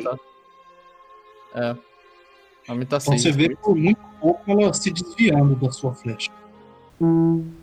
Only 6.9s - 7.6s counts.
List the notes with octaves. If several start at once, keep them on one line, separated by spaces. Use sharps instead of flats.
E3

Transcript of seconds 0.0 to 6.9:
tá? É. Aumenta Então 6. você vê por muito pouco ela se desviando da sua flecha.